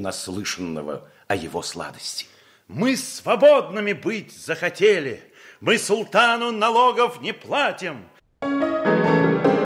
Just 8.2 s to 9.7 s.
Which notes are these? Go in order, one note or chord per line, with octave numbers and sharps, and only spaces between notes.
C#4
E4 D#5
E3 F#3 G#3 A3 B3 E4
E3 A3 C#4 A4
C#3 G3
G#3 C4 D4